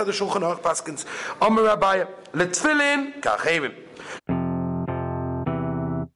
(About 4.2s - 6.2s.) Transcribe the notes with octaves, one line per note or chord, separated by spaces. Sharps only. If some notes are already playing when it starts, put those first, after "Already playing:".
F2 C3 F3
F2 C3 F3
E2 C3 E3